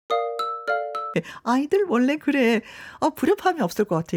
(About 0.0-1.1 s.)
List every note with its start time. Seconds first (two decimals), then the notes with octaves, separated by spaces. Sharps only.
0.10 A#4 D5 F5 D#6
0.39 E6
0.68 A4 D5 F5 F6
0.95 E6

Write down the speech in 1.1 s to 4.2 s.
아이들 원래 그래. 어, 불협함이 없을 것 같아.